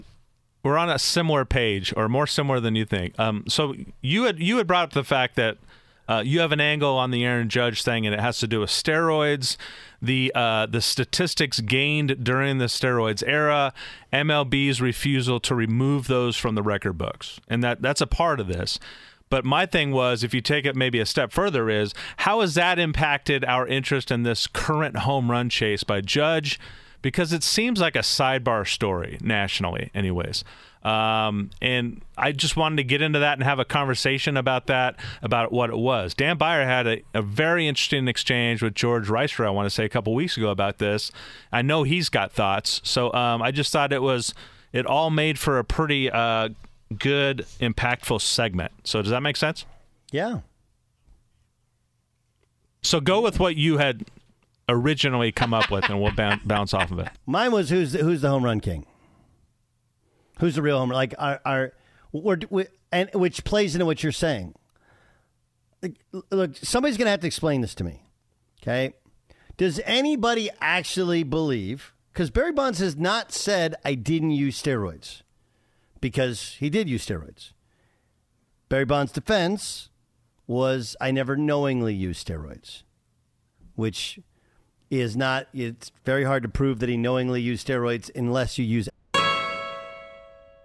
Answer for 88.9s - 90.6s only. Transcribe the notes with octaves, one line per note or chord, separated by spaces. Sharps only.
C#5 E5